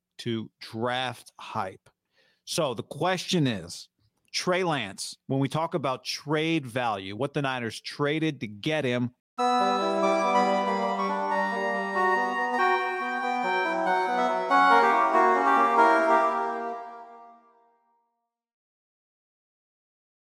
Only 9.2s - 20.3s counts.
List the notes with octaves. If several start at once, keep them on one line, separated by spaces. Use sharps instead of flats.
B3 E6
G3
E4
G3 D6
B3
B5
G3
A#3 B5
G3
C#6
D4
G3 A#5
A#3
G3
F#4
B3
B3
A#5
F#4 G5
F#4
B3
B3
F#3
E4
F#3 F#5
B3
E5
F#3
C#4 F#5
A#3 A#4
G4
E4
A#3 F#4
C#4
G4
A#3
E4 A#4
A#3
G4
A#3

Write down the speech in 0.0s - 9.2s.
to draft hype. So the question is, Trey Lance, when we talk about trade value, what the Niners traded to get him